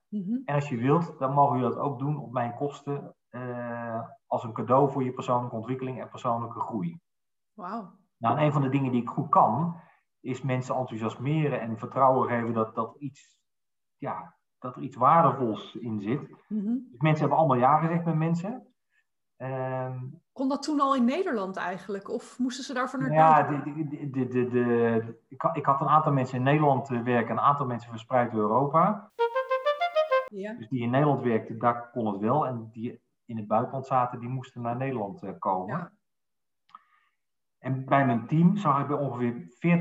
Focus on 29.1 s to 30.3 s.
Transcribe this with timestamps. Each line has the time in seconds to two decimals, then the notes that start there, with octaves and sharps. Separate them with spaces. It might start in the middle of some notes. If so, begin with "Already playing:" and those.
29.20 A#4
29.35 C5
29.50 C5
29.66 D5
29.81 F5
29.96 D#5
30.11 C5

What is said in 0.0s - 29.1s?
Mhm. En als je wilt, dan mogen jullie dat ook doen op mijn kosten. eh, als een cadeau voor je persoonlijke ontwikkeling en persoonlijke groei. Wauw. Nou, en een van de dingen die ik goed kan, is mensen enthousiasmeren en vertrouwen geven dat, dat, iets, ja, dat er iets waardevols in zit. Dus mensen hebben allemaal ja gezegd met mensen. Ehm, Kon dat toen al in Nederland eigenlijk? Of moesten ze daarvoor naar ja, de, de, de, ik, had, ik had een aantal mensen in Nederland eh, werken, een aantal mensen verspreid door Europa.